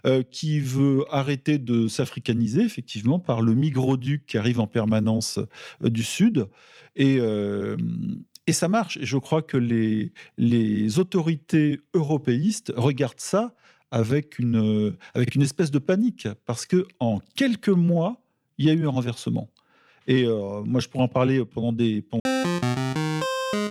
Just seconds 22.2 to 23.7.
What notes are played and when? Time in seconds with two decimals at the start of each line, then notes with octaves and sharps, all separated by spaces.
22.25 C4
22.45 F3
22.62 B2
22.77 C3
22.96 D#3
23.21 C5
23.53 G#3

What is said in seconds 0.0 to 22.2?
qui veut arrêter de s'africaniser, effectivement, par le migro-duc qui arrive en permanence du Sud. Et et ça marche. Et je crois que les, les autorités européistes regardent ça avec une, avec une espèce de panique, parce que en quelques mois, il y a eu un renversement. Et euh, moi, je pourrais en parler pendant des,